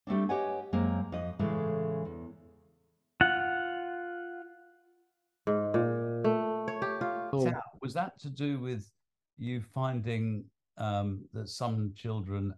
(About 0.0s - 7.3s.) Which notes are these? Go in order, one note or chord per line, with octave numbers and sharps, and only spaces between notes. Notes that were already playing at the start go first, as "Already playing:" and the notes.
G3 A3 C4 D4
G4 B4 C#5 D#5 F#5 G#5
F#2 G#3 A#3 C4
F2 D#5
A2 C#3 E3 G#3 A3
E2
F4 F#5
G#2
A#2
A3
C#5
G4
F4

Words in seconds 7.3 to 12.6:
oh. out. Was that to do with you finding um, that some children